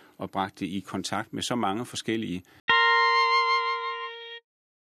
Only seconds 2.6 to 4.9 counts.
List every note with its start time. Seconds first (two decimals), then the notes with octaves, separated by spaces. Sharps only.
2.69 A#4 C6